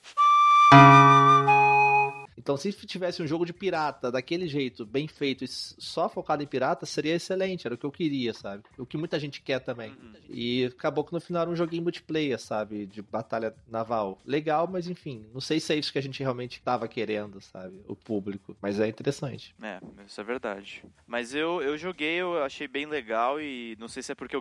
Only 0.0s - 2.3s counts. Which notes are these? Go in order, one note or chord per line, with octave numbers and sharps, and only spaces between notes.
D6
C#3
G#5